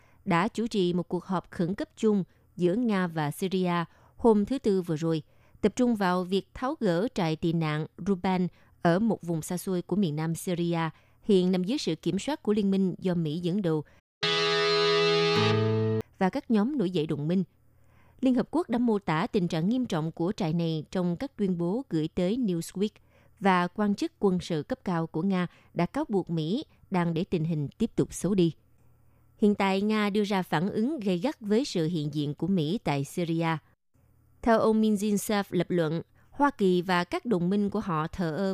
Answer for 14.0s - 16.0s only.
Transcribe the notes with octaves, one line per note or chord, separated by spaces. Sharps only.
E3 G#4
A2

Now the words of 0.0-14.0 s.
đã chủ trì một cuộc họp khẩn cấp chung giữa Nga và Syria hôm thứ Tư vừa rồi, tập trung vào việc tháo gỡ trại tị nạn Ruban ở một vùng xa xôi của miền nam Syria, hiện nằm dưới sự kiểm soát của liên minh do Mỹ dẫn đầu